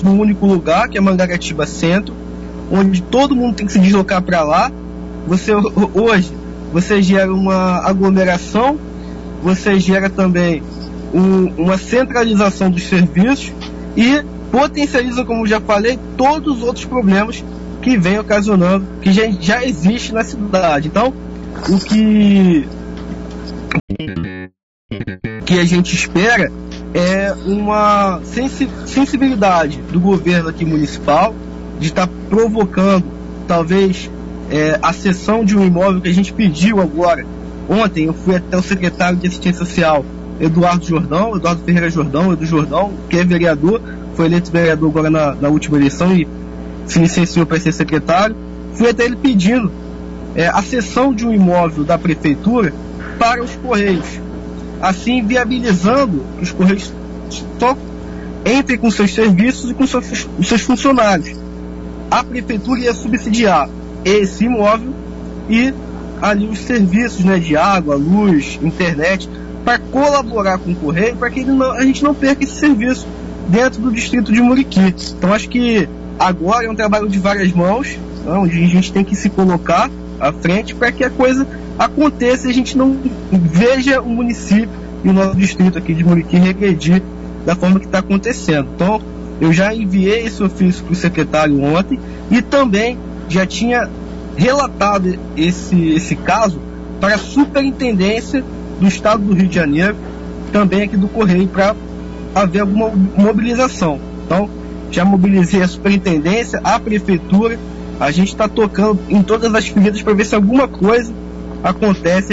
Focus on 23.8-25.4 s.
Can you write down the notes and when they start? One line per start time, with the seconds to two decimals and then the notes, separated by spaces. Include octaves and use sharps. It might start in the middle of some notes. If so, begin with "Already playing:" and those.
23.90 G2
23.99 D#3
24.07 F#2
24.16 E2
24.23 F#2
24.91 G2
25.00 A2
25.07 F#2
25.24 A2